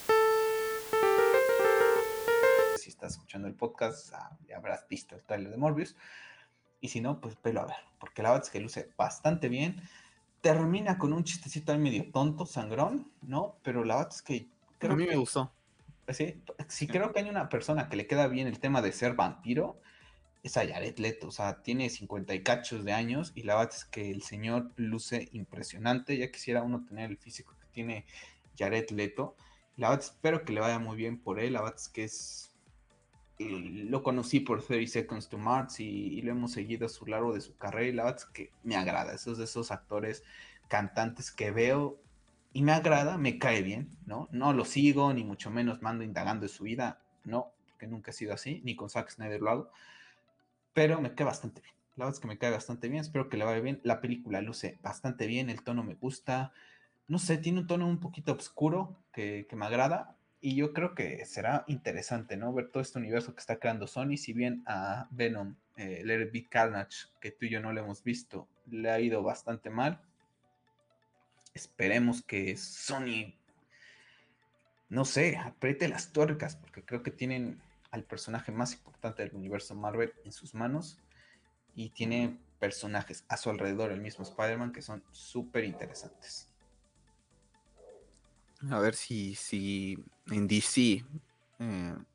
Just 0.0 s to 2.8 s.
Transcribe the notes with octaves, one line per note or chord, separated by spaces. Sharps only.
A4
A4
G4
A#4
C5
A#4
G4
A4
A#4
A4
A#4
C5
A4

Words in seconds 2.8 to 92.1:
si estás escuchando el podcast ah, ya habrás visto el trailer de Morbius. Y si no, pues pelo a ver, porque la verdad es que luce bastante bien. Termina con un chistecito ahí medio tonto, sangrón, ¿no? Pero la verdad es que... Creo a mí me gustó. Sí, sí, creo que hay una persona que le queda bien el tema de ser vampiro es a Jared Leto, o sea, tiene 50 y cachos de años y la verdad es que el señor luce impresionante, ya quisiera uno tener el físico que tiene Jared Leto, la verdad espero que le vaya muy bien por él, la verdad es que es, eh, lo conocí por 30 Seconds to Mars y, lo hemos seguido a su largo de su carrera y la verdad es que me agrada, esos de esos actores cantantes que veo y me agrada, me cae bien, ¿no? No lo sigo, ni mucho menos mando indagando de su vida, no, porque nunca ha sido así, ni con Zack Snyder lo hago pero me cae bastante bien. La verdad es que me cae bastante bien, espero que le vaya bien. La película luce bastante bien, el tono me gusta. No sé, tiene un tono un poquito oscuro que, me agrada. Y yo creo que será interesante, ¿no? Ver todo este universo que está creando Sony. Si bien a Venom, eh, Let Carnage, que tú y yo no lo hemos visto, le ha ido bastante mal. Esperemos que Sony, no sé, apriete las tuercas, porque creo que tienen al personaje más importante del universo Marvel en sus manos y tiene personajes a su alrededor, el mismo Spider-Man, que son súper interesantes. A ver si, si en DC eh,